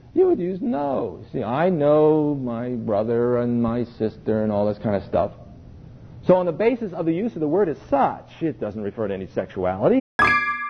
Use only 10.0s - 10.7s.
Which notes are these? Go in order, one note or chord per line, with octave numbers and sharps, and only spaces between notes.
D6 G#6 C7 D7